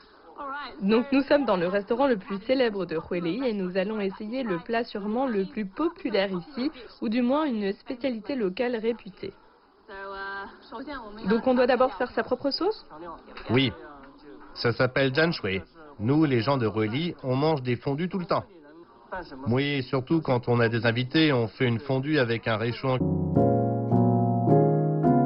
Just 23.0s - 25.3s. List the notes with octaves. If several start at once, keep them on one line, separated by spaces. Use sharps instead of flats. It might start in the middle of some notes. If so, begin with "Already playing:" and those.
Already playing: F2 D#3 F#3 C#4
A#2 G#3 C#4 F4 B4
A#2 F#3 B3
D#3 G#3 C#4 F4 G#4
C#3 G#3 B3 F4